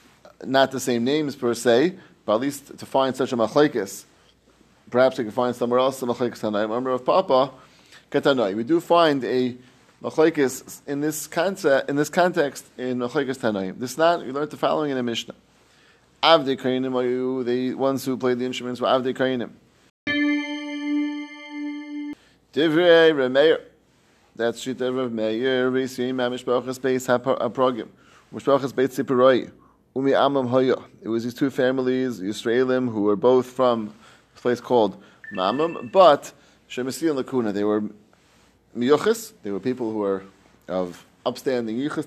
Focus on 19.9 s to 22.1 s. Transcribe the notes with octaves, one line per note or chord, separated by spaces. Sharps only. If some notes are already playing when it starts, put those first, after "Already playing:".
D4 C7 G7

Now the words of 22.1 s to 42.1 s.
Divrei Remeir. That's Shita Rav Meir. Reisiyim Mishpachas Beis HaProgim. Uh, Mishpachas Beis Tzipuroi. Umi Amam Hoya. It was these two families, Yisraelim, who were both from a place called Mamam, but Shemasi and Lakuna, they were miyuchas. They were people who were of upstanding yichus.